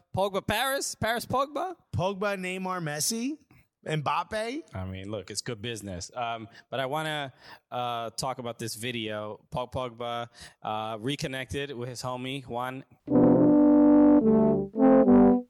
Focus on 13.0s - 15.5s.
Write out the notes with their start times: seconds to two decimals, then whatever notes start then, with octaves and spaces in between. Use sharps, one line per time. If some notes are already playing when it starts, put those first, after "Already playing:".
13.09 D2 C3 F3 B3 D4
13.37 B3 D4
14.21 D2 D3 G3 A3
14.77 A3 C4
15.05 G3 B3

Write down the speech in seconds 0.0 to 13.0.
Pogba, Paris, Paris, Pogba. Pogba, Neymar, Messi, Mbappe. I mean, look, it's good business. Um, but I want to uh, talk about this video. Paul Pogba uh, reconnected with his homie Juan